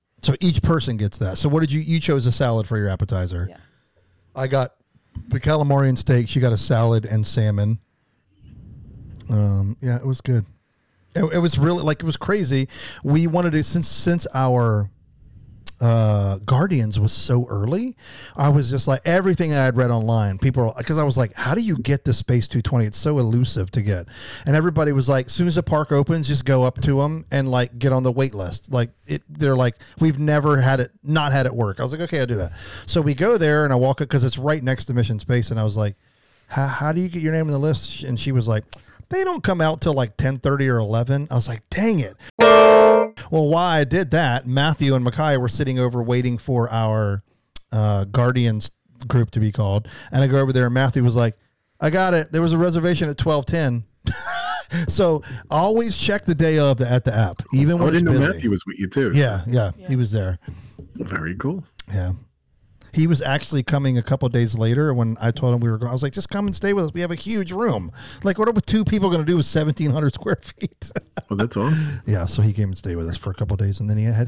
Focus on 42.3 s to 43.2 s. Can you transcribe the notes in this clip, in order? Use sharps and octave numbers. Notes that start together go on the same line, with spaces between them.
A3 A#4 C5 D5